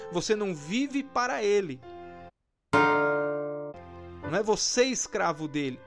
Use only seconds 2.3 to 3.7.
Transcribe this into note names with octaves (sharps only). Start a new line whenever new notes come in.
D3 D#4 F4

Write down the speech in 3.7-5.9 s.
Não é você escravo dele.